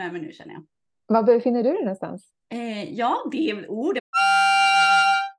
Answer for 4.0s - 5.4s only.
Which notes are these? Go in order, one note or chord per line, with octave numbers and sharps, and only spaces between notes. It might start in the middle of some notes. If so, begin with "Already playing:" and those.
G5 F6